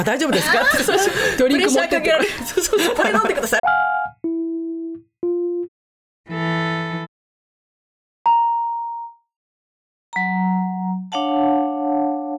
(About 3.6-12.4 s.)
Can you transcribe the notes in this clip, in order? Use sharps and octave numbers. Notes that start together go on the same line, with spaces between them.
F5 F#5 G#5 F6
E4
F4
E3 A4
A#5
F#3 A#5
D4 C#5 F5 F#5 A5